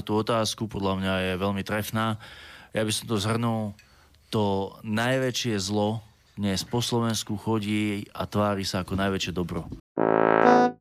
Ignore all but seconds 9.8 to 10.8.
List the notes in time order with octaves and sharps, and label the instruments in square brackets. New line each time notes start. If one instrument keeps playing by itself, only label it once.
[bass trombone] A1
[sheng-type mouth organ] B3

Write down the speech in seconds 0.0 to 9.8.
tú otázku, podľa mňa je veľmi trefná. Ja by som to zhrnul, to najväčšie zlo dnes po Slovensku chodí a tvári sa ako najväčšie dobro.